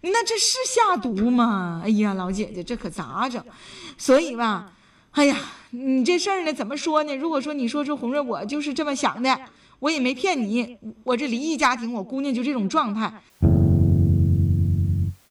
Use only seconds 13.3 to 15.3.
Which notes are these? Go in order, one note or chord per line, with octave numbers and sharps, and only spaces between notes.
F#1 E2 A2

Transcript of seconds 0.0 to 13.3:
那这是下毒吗？哎呀，老姐姐，这可咋整？所以吧，哎呀，你这事儿呢，怎么说呢？如果说你说说红瑞，我就是这么想的，我也没骗你，我这离异家庭，我姑娘就这种状态，